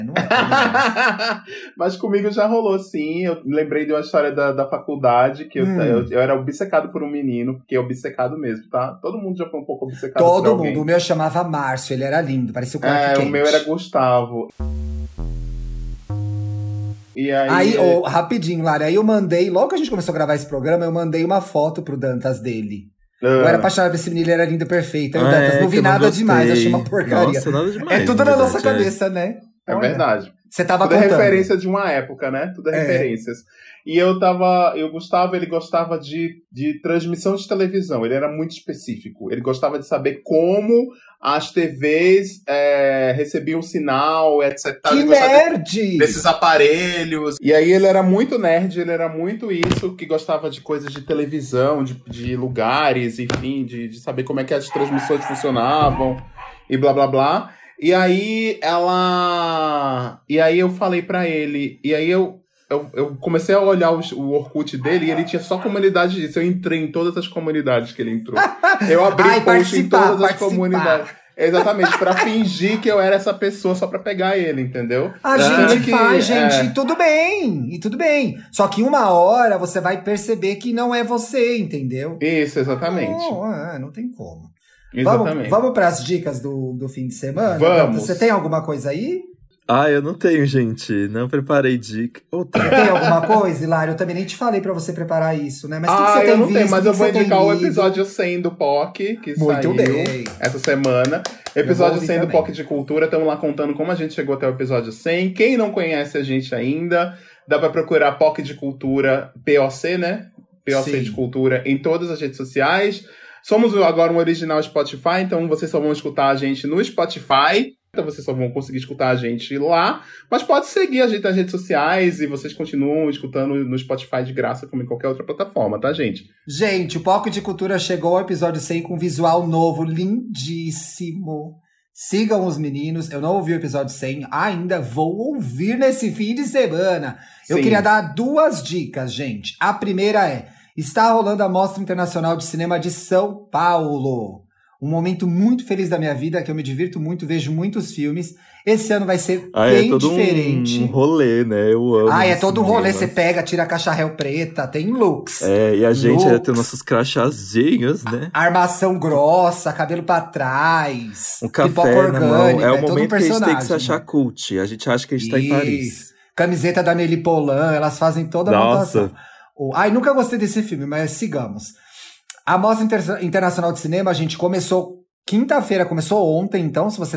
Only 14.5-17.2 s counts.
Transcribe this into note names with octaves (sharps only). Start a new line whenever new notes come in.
D2
E1
G#2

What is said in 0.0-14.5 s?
Não é Mas comigo já rolou, sim. Eu lembrei de uma história da, da faculdade, que hum. eu, eu, era obcecado por um menino, porque é obcecado mesmo, tá? Todo mundo já foi um pouco obcecado Todo por mundo. Alguém. O meu chamava Márcio, ele era lindo, parecia o É, o meu era Gustavo.